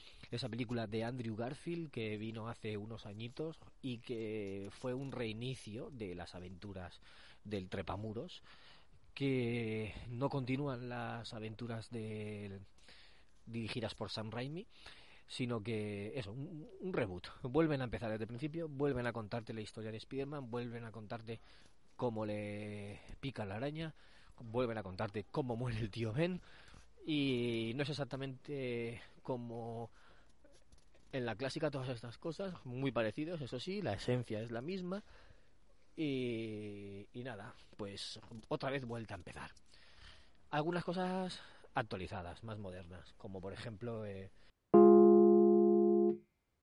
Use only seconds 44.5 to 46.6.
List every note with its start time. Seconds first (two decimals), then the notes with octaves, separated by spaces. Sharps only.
44.74 G#3 F4 G#4